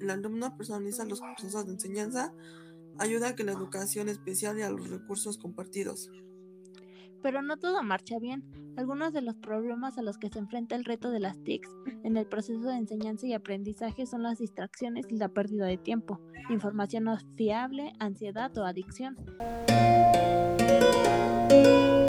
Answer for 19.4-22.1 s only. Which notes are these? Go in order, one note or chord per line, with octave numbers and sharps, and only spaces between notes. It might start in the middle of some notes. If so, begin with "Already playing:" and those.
Already playing: A#3
A#2 F4
F3
A#3
C#5
B4
A#4
A#2 G#4
C#4
B4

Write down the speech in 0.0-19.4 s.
El alumno personaliza los procesos de enseñanza, ayuda a que la educación especial y a los recursos compartidos. Pero no todo marcha bien. Algunos de los problemas a los que se enfrenta el reto de las TICs en el proceso de enseñanza y aprendizaje son las distracciones y la pérdida de tiempo, información no fiable, ansiedad o adicción,